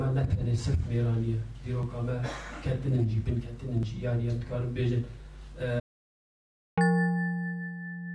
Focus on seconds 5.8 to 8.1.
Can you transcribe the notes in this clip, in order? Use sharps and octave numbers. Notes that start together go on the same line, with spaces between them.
F3 A6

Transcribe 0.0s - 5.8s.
ما نتنه صرف میرانیه دیروکا ما کتننجی بن کتننجی. یعنی هم دکارم بیجن